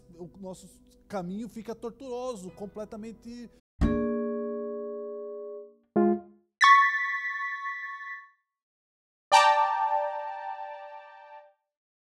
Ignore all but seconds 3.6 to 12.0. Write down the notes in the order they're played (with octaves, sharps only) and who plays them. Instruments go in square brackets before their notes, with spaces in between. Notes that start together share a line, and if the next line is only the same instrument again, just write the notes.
[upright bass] A#3 D4 [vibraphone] G#4 D5 C#6
[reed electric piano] G#3 F4
[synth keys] C#6 A6 B6
[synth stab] D5 G5 A5 A#5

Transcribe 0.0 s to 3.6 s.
o nosso caminho fica tortuoso, completamente.